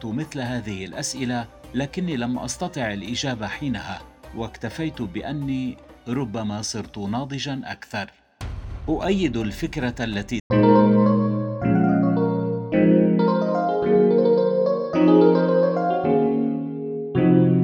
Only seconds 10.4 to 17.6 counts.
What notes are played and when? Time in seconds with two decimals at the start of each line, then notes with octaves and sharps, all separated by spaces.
10.50 A#2 G#3 D#4 C5
10.63 A#4
10.75 C5
11.06 C#5
11.61 A#2 F3 G#3 C#4 F5
11.75 F#5
11.83 F5
11.89 D#5
12.03 C#5
12.17 A#4
12.72 F3 G#3 C4 D#4
13.19 A#4
13.28 C5
13.42 D#5
13.55 F5
13.69 G#4
13.82 D#3 F#3 A#3 G#4
14.11 A#4
14.18 C5
14.25 A#4
14.38 C5
14.66 C#5
14.93 F3 C4 D#4 D#5
15.08 G#4
15.21 A#4
15.35 C5
15.49 C5
15.63 C#5
15.76 F5
15.90 F#4
16.04 D#3 A#3 C#4 G#4
17.15 C3 F3 C4 D#4 F#4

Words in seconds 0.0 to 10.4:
مثل هذه الأسئلة لكني لم أستطع الإجابة حينها واكتفيت بأني ربما صرت ناضجا أكثر. أؤيد الفكرة التي